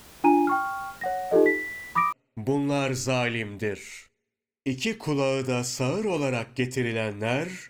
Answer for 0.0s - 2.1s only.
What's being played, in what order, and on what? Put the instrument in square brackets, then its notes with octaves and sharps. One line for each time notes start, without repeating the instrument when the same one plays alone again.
[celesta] D4 F4 G#5 A#5 D#7
G5 C#6 F6
C#5 F#5 A#6
D#4 F4 G4 A4 D#5
B6
B5 D6 D#6 A#6 D7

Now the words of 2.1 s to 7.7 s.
bunlar zalimdir. İki kulağı da sağır olarak getirilenler,